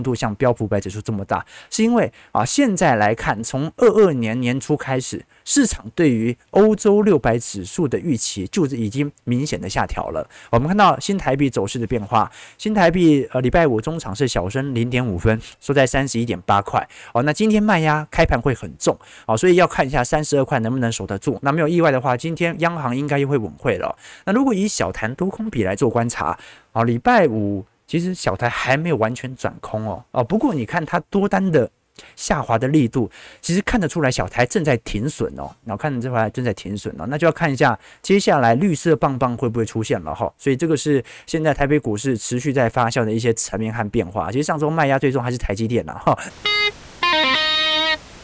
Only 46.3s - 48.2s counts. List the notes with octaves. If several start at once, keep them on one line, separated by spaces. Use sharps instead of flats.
G#4
F4
D#4
C4
D#4